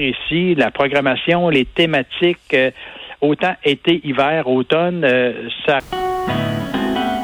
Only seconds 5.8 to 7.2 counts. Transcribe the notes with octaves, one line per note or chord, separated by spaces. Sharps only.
F#4
F#2 A2 D3 B3 D#4 E4
C#4
G#3 B3 C4 E4 F#4 A4
A3 B3 C#4 G4 E5 F#5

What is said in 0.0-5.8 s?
ici, la programmation, les thématiques, euh, autant été, hiver, automne, ça